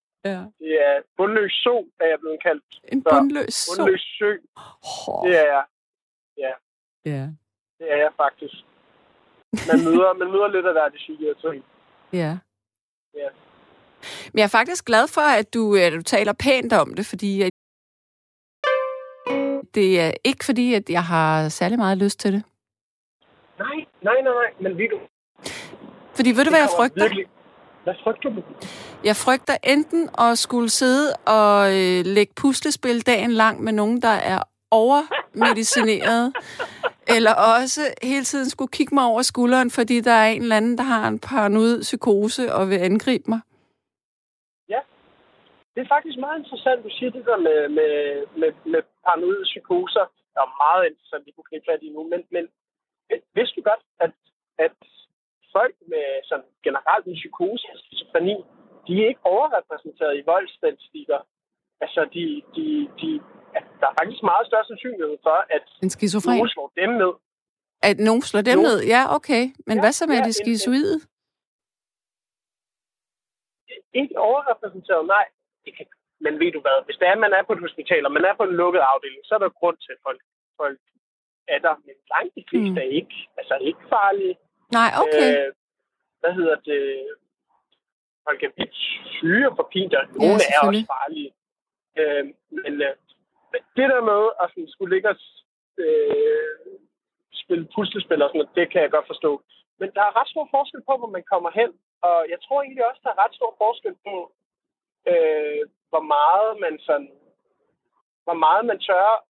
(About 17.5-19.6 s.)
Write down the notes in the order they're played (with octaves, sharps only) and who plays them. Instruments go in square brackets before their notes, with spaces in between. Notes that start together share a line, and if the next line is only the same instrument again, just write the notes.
[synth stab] C5 D5
[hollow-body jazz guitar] C#4 B4